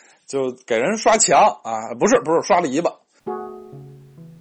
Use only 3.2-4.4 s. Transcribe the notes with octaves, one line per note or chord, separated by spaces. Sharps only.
A3 F#4 G#4
C#3
E3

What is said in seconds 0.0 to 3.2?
就给人刷墙啊，不是不是刷篱笆，